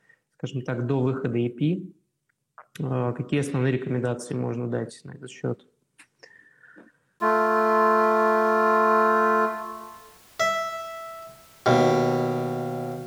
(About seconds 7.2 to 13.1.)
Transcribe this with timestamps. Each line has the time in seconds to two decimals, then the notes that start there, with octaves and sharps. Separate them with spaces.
7.21 A3 F4
10.40 E5
11.66 D#2 B2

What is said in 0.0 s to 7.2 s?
скажем так, до выхода EP. Какие основные рекомендации можно дать на этот счет?